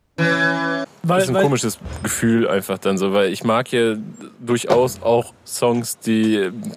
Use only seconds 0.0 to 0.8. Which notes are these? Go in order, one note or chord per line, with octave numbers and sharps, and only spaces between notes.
E3 C#4